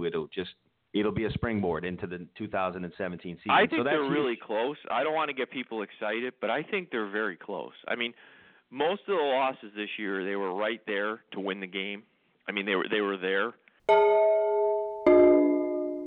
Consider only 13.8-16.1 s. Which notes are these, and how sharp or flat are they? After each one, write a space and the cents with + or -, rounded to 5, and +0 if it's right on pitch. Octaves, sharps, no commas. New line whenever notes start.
G#4 +0 E5 -40 A5 +0
D4 +0 F4 +35 D#5 -15